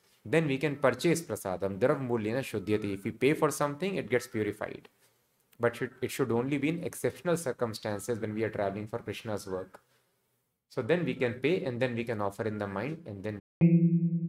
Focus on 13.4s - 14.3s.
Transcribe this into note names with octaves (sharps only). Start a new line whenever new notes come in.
E3 F3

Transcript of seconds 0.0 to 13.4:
then we can purchase prasadam. If we pay for something, it gets purified. But it should only be in exceptional circumstances when we are traveling for Krishna's work. So then we can pay and then we can offer in the mind and then